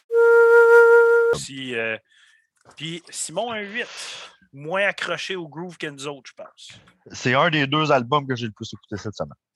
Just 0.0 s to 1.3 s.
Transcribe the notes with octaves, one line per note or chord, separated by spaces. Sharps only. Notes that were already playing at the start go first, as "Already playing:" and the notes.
A#4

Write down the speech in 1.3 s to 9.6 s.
aussi. euh, puis Simon, un 8. Moins accroché au groove que nous autres, je pense. C'est un des deux albums que j'ai le plus écouté cette semaine.